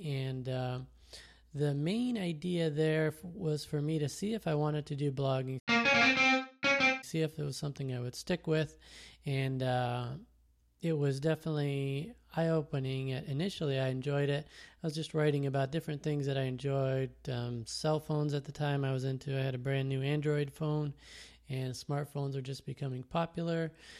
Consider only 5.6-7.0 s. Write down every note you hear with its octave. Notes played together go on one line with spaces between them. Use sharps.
A#3
C#4
A#3
C4
C4
C#4
C4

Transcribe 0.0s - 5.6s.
And uh, the main idea there was for me to see if I wanted to do blogging,